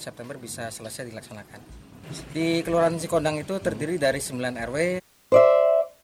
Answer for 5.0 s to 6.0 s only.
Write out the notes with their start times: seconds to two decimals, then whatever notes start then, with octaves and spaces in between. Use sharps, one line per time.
5.32 C5 D5 E5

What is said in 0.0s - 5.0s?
September bisa selesai dilaksanakan. Di Kelurahan Cikondang itu terdiri dari 9 RW,